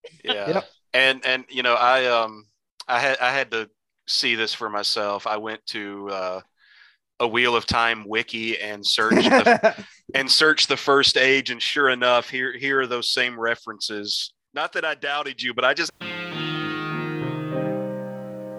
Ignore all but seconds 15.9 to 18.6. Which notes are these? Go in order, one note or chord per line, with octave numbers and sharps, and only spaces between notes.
G#2 F3
D#3 F3 A#3
G#2
F3 A#3
C3
G3 C4 D#4 G4